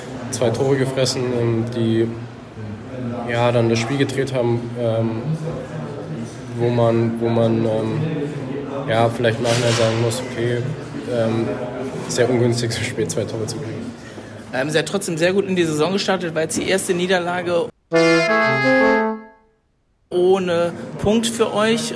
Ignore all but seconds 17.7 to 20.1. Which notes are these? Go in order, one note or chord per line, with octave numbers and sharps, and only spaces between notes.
E3 F4
E4
A3 G#4
C3
C4
A3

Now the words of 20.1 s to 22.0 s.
ohne Punkt für euch.